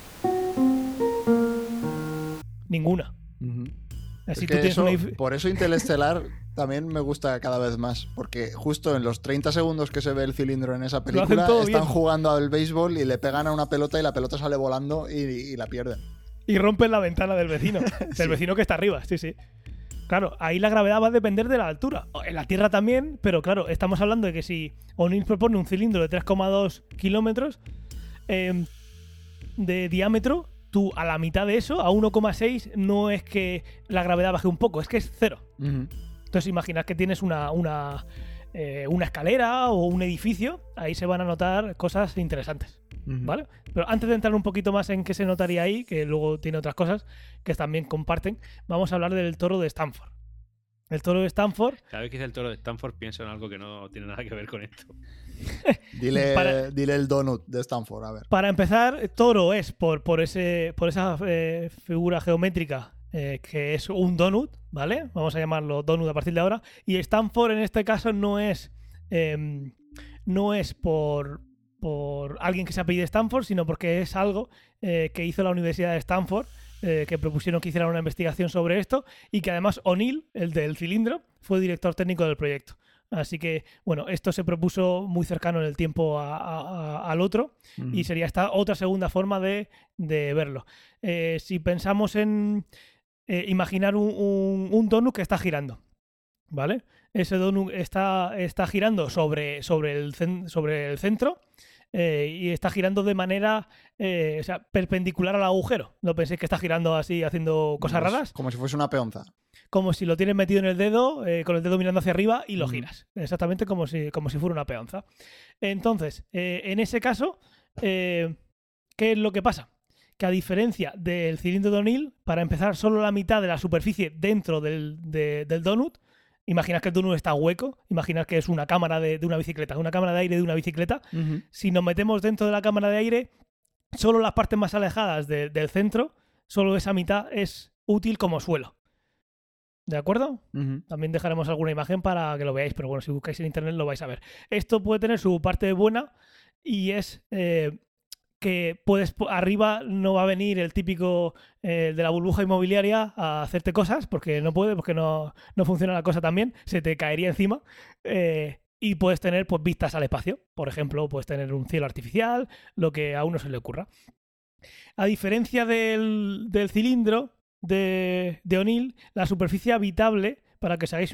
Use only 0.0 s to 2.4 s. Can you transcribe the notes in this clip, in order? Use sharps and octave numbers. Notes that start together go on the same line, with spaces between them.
F#4
C4
A#4
A#3
D#3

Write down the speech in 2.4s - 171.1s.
Ninguna. Ujú. Así tú eso- una por eso Interestelar también me gusta cada vez más, porque justo en los 30 segundos que se ve el cilindro en esa película, están bien. jugando al béisbol y le pegan a una pelota y la pelota sale volando y, y la pierden. y rompes la ventana del vecino. Del vecino que está arriba, sí, sí. Claro, ahí la gravedad va a depender de la altura. En la Tierra también, pero claro, estamos hablando de que si O'Neill propone un cilindro de 3,2 kilómetros eh, de diámetro, tú a la mitad de eso, a 1,6, no es que la gravedad baje un poco, es que es cero. Entonces imaginad que tienes una, una, eh, una escalera o un edificio, ahí se van a notar cosas interesantes. ¿Vale? Pero antes de entrar un poquito más en qué se notaría ahí, que luego tiene otras cosas que también comparten, vamos a hablar del toro de Stanford. El toro de Stanford, Cada vez que dice el toro de Stanford pienso en algo que no tiene nada que ver con esto. Dile, Para- dile el donut de Stanford, a ver. para empezar, toro es por, por, ese, por esa eh, figura geométrica eh, que es un donut, ¿vale? Vamos a llamarlo donut a partir de ahora. Y Stanford en este caso no es, eh, no es por, por alguien que se apellide Stanford, sino porque es algo eh, que hizo la Universidad de Stanford, eh, que propusieron que hicieran una investigación sobre esto y que además O'Neill, el del cilindro, fue director técnico del proyecto. Así que, bueno, esto se propuso muy cercano en el tiempo a- a- a- al otro y sería esta otra segunda forma de, de verlo. Eh, si pensamos en eh, imaginar un, un, un donut que está girando, ¿vale? Ese donut está, está girando sobre, sobre, el, sobre el centro eh, y está girando de manera eh, o sea, perpendicular al agujero. No penséis que está girando así, haciendo cosas Pues, raras, Como si fuese una peonza. como si lo tienes metido en el dedo, eh, con el dedo mirando hacia arriba y lo Ujú. giras. Exactamente como si, como si fuera una peonza. Entonces, en ese caso, ¿qué es lo que pasa? Que a diferencia del cilindro de O'Neill, para empezar solo la mitad de la superficie dentro del, de- del donut, imaginad que el donut está hueco, imaginad que es una cámara de, de una bicicleta, una cámara de aire de una bicicleta. Si nos metemos dentro de la cámara de aire, solo las partes más alejadas de- del centro, solo esa mitad es útil como suelo. ¿De acuerdo? También dejaremos alguna imagen para que lo veáis, pero bueno, si buscáis en internet lo vais a ver. Esto puede tener su parte buena y es eh, que puedes arriba no va a venir el típico eh, de la burbuja inmobiliaria a hacerte cosas porque no puede, porque no, no funciona la cosa tan bien, se te caería encima. eh, y puedes tener pues vistas al espacio. Por ejemplo, puedes tener un cielo artificial, lo que a uno se le ocurra. A diferencia del, del cilindro de, de O'Neill, la superficie habitable, para que os hagáis